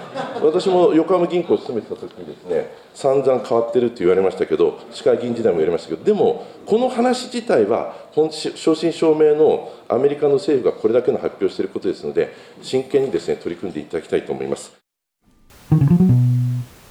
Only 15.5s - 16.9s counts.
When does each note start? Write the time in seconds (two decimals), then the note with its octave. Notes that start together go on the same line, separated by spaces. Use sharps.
15.72 D#3
15.81 C#3
15.90 F3
16.00 F#3
16.09 B2